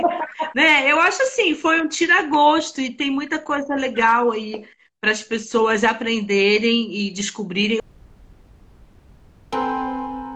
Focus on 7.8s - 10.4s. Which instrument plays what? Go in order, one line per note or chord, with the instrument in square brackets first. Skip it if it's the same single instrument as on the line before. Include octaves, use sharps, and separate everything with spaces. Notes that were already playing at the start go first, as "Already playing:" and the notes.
[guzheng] C4 [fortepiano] A4 B4 C5 [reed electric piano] G#5 A#5